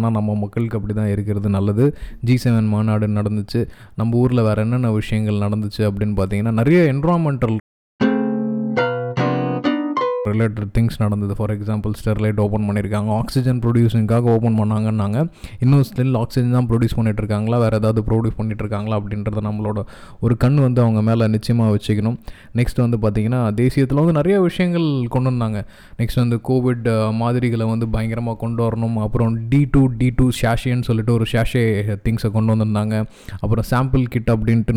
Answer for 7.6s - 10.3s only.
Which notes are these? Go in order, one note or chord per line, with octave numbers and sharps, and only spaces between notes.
C#3 A3 C4
B2 B4 F5 A#5
C3 F3 A#3 B3 D4
B3 D4 D#4
B4 C6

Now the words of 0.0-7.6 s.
ஆனால் நம்ம மக்களுக்கு அப்படி தான் இருக்கிறது நல்லது. ஜி செவன் மாநாடு நடந்துச்சு. நம்ம ஊரில் வேறு என்னென்ன விஷயங்கள் நடந்துச்சு அப்படின்னு பார்த்தீங்கன்னா நிறைய என்வரான்மெண்டல்